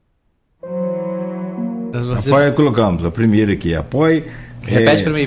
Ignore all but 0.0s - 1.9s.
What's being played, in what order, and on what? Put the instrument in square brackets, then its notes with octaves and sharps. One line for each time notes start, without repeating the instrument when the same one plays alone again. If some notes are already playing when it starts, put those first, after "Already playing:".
[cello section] E3 F#3 [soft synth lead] C5
[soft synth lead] A#3